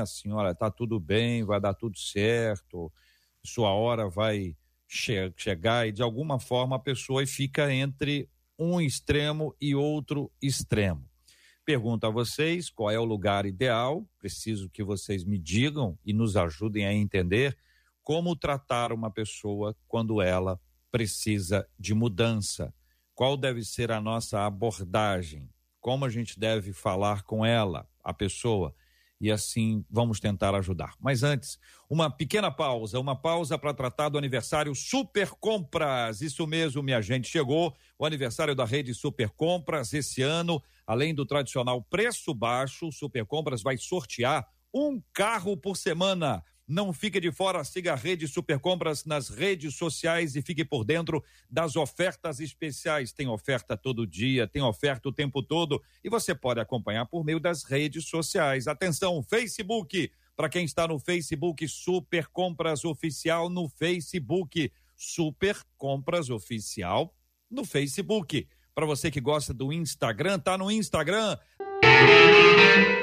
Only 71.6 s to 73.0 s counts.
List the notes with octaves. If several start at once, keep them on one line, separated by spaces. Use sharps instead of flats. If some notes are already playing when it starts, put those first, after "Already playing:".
Already playing: G4
C3 A4
G#4
E3
G#4
F3
G#4
G3 A#4
B4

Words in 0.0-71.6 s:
Assim, olha, tá tudo bem, vai dar tudo certo, sua hora vai che chegar e de alguma forma a pessoa fica entre um extremo e outro extremo. Pergunto a vocês qual é o lugar ideal, preciso que vocês me digam e nos ajudem a entender como tratar uma pessoa quando ela precisa de mudança. Qual deve ser a nossa abordagem? Como a gente deve falar com ela, a pessoa? E assim vamos tentar ajudar. Mas antes, uma pequena pausa, uma pausa para tratar do aniversário Super Compras. Isso mesmo, minha gente, chegou o aniversário da rede Super Compras esse ano. Além do tradicional preço baixo, Super Compras vai sortear um carro por semana. Não fique de fora, siga a Rede Super Compras nas redes sociais e fique por dentro das ofertas especiais. Tem oferta todo dia, tem oferta o tempo todo e você pode acompanhar por meio das redes sociais. Atenção, Facebook. Para quem está no Facebook, Super Compras Oficial no Facebook. Super Compras Oficial no Facebook. Para você que gosta do Instagram, tá no Instagram,